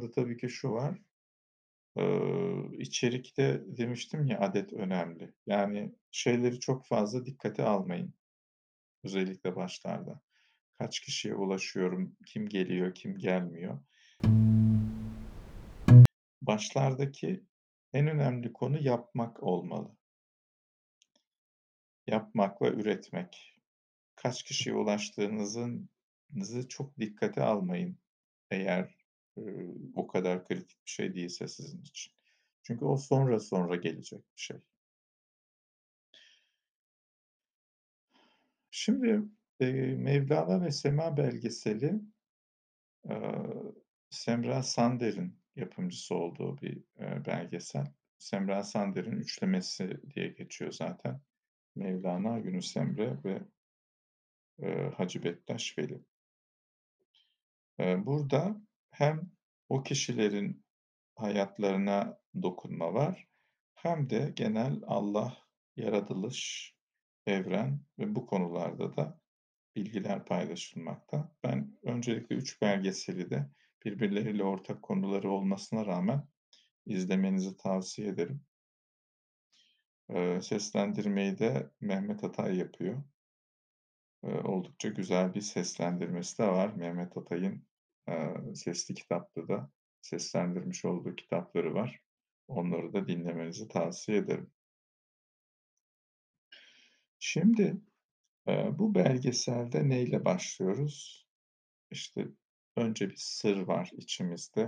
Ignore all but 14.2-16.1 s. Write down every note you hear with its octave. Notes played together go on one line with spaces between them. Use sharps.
A2
B2